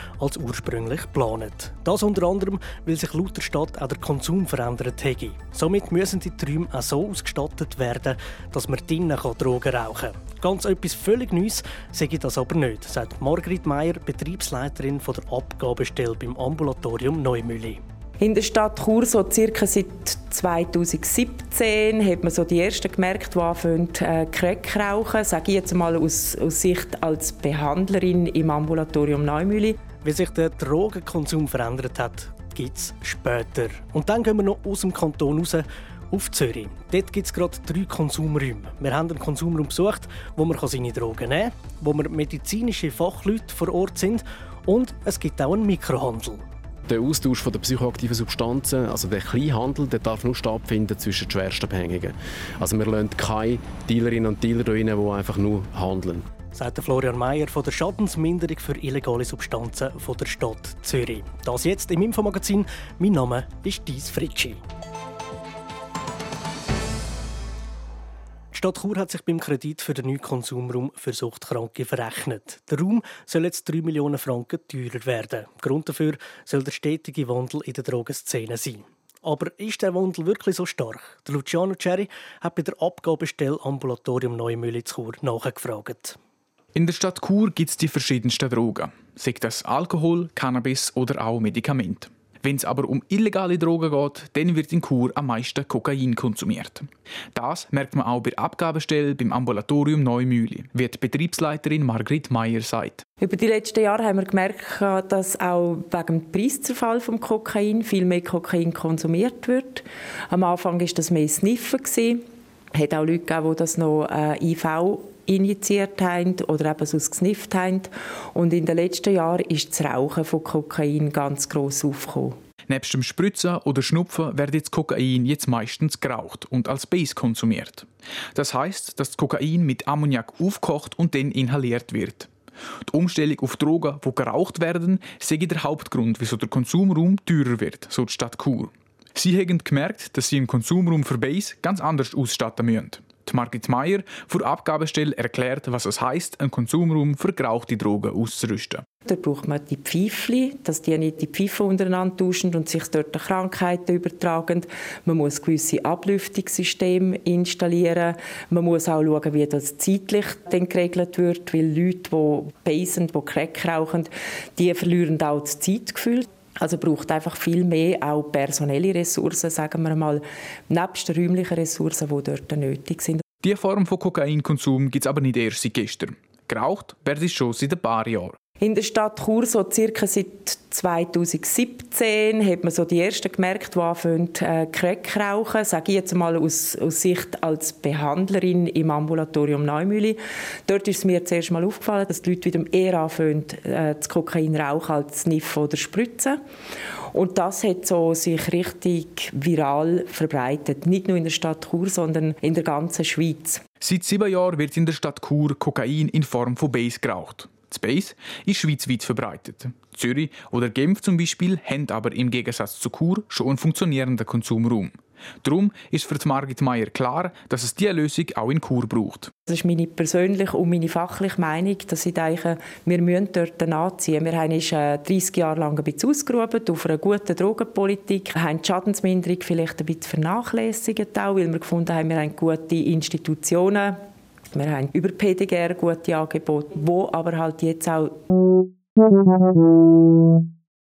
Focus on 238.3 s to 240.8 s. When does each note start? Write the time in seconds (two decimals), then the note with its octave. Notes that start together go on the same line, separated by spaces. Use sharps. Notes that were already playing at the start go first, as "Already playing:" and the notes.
Already playing: F#3
238.97 A3
239.11 G3
239.26 F#3
239.40 F#3
239.55 E3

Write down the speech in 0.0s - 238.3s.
als ursprünglich geplant. Das unter anderem, weil sich laut der Stadt auch der Konsum verändert hat. Somit müssen die Träume auch so ausgestattet werden, dass man drinnen Drogen rauchen kann. Ganz etwas völlig Neues sage ich das aber nicht, sagt Margrit Meier, Betriebsleiterin von der Abgabestelle beim Ambulatorium Neumühle. In der Stadt Chur so circa seit 2017 hat man so die ersten gemerkt, die anfangen äh, Crack rauchen. Sage ich jetzt mal aus, aus Sicht als Behandlerin im Ambulatorium Neumühle. Wie sich der Drogenkonsum verändert hat, gibt es später. Und dann gehen wir noch aus dem Kanton raus auf Zürich. Dort gibt es gerade drei Konsumräume. Wir haben einen Konsumraum besucht, wo man seine Drogen nehmen kann, wo wir medizinische Fachleute vor Ort sind und es gibt auch einen Mikrohandel. Der Austausch von der psychoaktiven Substanzen, also der Kleinhandel, der darf nur stattfinden zwischen Schwerstabhängigen. Also wir lassen keine Dealerinnen und Dealer rein, die einfach nur handeln. Sagt Florian Mayer von der Schadensminderung für illegale Substanzen von der Stadt Zürich. Das jetzt im Infomagazin. Mein Name ist Dies Fritschi. Die Stadt Chur hat sich beim Kredit für den neuen Konsumraum für Suchtkranke verrechnet. Der Raum soll jetzt 3 Millionen Franken teurer werden. Grund dafür soll der stetige Wandel in der Drogenszene sein. Aber ist der Wandel wirklich so stark? Der Luciano Cherry hat bei der Abgabestelle Ambulatorium Neumühle zu Chur nachgefragt. In der Stadt Chur gibt es die verschiedensten Drogen, sei das Alkohol, Cannabis oder auch Medikamente. Wenn es aber um illegale Drogen geht, dann wird in Chur am meisten Kokain konsumiert. Das merkt man auch bei der Abgabestelle beim Ambulatorium Neumühle, wie die Betriebsleiterin Margrit Meyer sagt. Über die letzten Jahre haben wir gemerkt, dass auch wegen dem Preiszerfall vom Kokain viel mehr Kokain konsumiert wird. Am Anfang war das mehr Sniffen. Es hat auch Leute gegeben, die das noch äh, IV injiziert haben oder eben sonst gesnifft haben. Und in den letzten Jahren ist das Rauchen von Kokain ganz gross aufgekommen. Nebst dem Spritzen oder Schnupfen wird das Kokain jetzt meistens geraucht und als Base konsumiert. Das heißt, dass das Kokain mit Ammoniak aufkocht und dann inhaliert wird. Die Umstellung auf Drogen, die geraucht werden, sei der Hauptgrund, wieso der Konsumraum teurer wird, so die Stadt Chur. Sie haben gemerkt, dass sie im Konsumraum für Base ganz anders ausstatten müssen. Die Margit Meyer vor Abgabestelle erklärt, was es heißt, einen Konsumraum für gerauchte Drogen auszurüsten. Da braucht man die Pfeifli, dass die nicht die Pfeife untereinander tauschen und sich dort Krankheiten übertragen. Man muss gewisse Ablüftungssysteme installieren. Man muss auch schauen, wie das zeitlich dann geregelt wird, weil Leute, die beißen, die Crack rauchen, die verlieren auch das Zeitgefühl. Also braucht einfach viel mehr auch personelle Ressourcen, sagen wir mal, nebst räumlichen Ressourcen, die dort nötig sind. Diese Form von Kokainkonsum gibt es aber nicht erst seit gestern. Geraucht wird es schon seit ein paar Jahren. In der Stadt Chur so circa seit 2017 hat man so die ersten gemerkt, die anfangen äh, Crack rauchen. Sage ich jetzt mal aus, aus Sicht als Behandlerin im Ambulatorium Neumühle. Dort ist es mir zuerst mal aufgefallen, dass die Leute wieder eher anfangen, äh, das Kokain rauchen als Sniffen oder Spritzen. Und das hat so sich richtig viral verbreitet. Nicht nur in der Stadt Chur, sondern in der ganzen Schweiz. Seit sieben Jahren wird in der Stadt Chur Kokain in Form von Base geraucht. Space ist schweizweit verbreitet. Zürich oder Genf zum Beispiel haben aber im Gegensatz zu Chur schon einen funktionierenden Konsumraum. Darum ist für Margit Meyer klar, dass es diese Lösung auch in Chur braucht. Das ist meine persönliche und meine fachliche Meinung, dass ich denke, wir müssen dort nachziehen. Wir haben uns 30 äh, Jahre lang ein bisschen ausgeruht auf einer guten Drogenpolitik, wir haben die Schadensminderung vielleicht ein bisschen vernachlässigt, auch, weil wir gefunden haben, wir haben gute Institutionen, wir haben über PDGR gute Angebote, wo aber halt jetzt auch